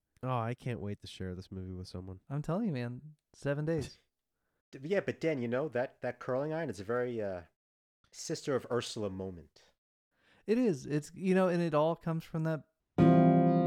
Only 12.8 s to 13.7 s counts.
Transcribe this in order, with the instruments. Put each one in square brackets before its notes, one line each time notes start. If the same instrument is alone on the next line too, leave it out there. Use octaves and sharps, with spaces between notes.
[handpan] E3 G3 C4 E4 [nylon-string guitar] F3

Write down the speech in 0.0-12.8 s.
Oh, I can't wait to share this movie with someone. I'm telling you, man. Seven days. Yeah, but Dan, you know that that curling iron is a very uh, sister of Ursula moment. It is. It's you know, and it all comes from that